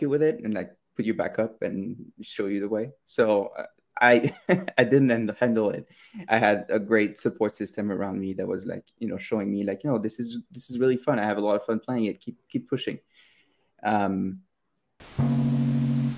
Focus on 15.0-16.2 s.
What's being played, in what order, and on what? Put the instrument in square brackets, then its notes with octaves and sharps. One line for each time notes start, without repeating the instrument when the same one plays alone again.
[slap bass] C#3 A#3 B3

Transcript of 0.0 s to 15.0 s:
you with it and like put you back up and show you the way. So uh, I I didn't handle it. I had a great support system around me that was like you know showing me like you know this is this is really fun. I have a lot of fun playing it. Keep keep pushing. Um,